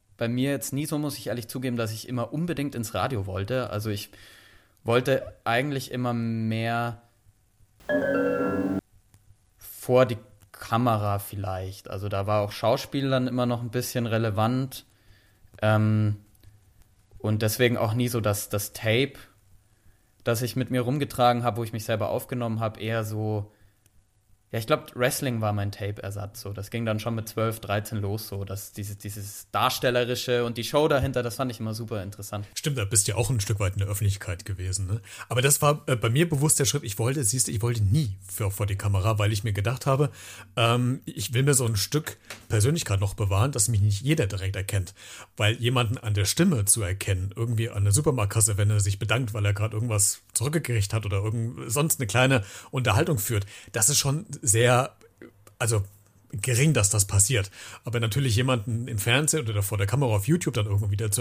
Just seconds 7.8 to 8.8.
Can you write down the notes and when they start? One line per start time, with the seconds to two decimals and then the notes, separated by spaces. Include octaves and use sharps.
7.89 F#2 C#3 F#3 B3 D5
8.02 C#5
8.14 B4
8.26 B4
8.38 G1 F#2 D3 G3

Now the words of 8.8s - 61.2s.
vor die Kamera vielleicht. Also da war auch Schauspiel dann immer noch ein bisschen relevant. Ähm, und deswegen auch nie so das, das Tape das ich mit mir rumgetragen habe, wo ich mich selber aufgenommen habe, eher so ja, ich glaube, Wrestling war mein Tape-Ersatz. So, das ging dann schon mit 12, 13 los. So, dass dieses, dieses Darstellerische und die Show dahinter, das fand ich immer super interessant. Stimmt, da bist du ja auch ein Stück weit in der Öffentlichkeit gewesen. Ne? Aber das war äh, bei mir bewusst der Schritt. Ich wollte, siehst du, ich wollte nie für, vor die Kamera, weil ich mir gedacht habe, ähm, ich will mir so ein Stück Persönlichkeit noch bewahren, dass mich nicht jeder direkt erkennt. Weil jemanden an der Stimme zu erkennen, irgendwie an der Supermarktkasse, wenn er sich bedankt, weil er gerade irgendwas zurückgekriegt hat oder irgend, sonst eine kleine Unterhaltung führt, das ist schon sehr, also gering, dass das passiert. Aber natürlich jemanden im Fernsehen oder vor der Kamera auf YouTube dann irgendwo wieder zu